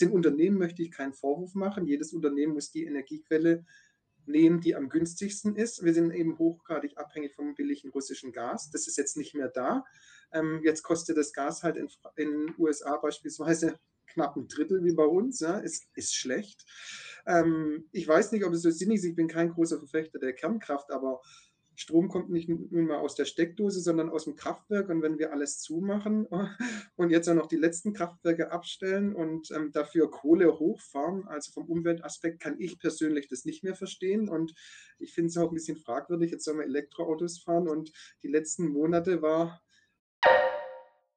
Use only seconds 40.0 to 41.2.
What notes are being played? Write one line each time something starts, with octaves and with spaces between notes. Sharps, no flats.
C5 D5 F5 F#5 G#5 A#5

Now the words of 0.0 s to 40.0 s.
Den Unternehmen möchte ich keinen Vorwurf machen. Jedes Unternehmen muss die Energiequelle nehmen, die am günstigsten ist. Wir sind eben hochgradig abhängig vom billigen russischen Gas. Das ist jetzt nicht mehr da. Ähm, jetzt kostet das Gas halt in den USA beispielsweise knapp ein Drittel wie bei uns. Ja, ist, ist schlecht. Ähm, ich weiß nicht, ob es so sinnig ist. Ich bin kein großer Verfechter der Kernkraft, aber Strom kommt nicht nur mal aus der Steckdose, sondern aus dem Kraftwerk. Und wenn wir alles zumachen und jetzt auch noch die letzten Kraftwerke abstellen und ähm, dafür Kohle hochfahren, also vom Umweltaspekt kann ich persönlich das nicht mehr verstehen. Und ich finde es auch ein bisschen fragwürdig. Jetzt sollen wir Elektroautos fahren und die letzten Monate war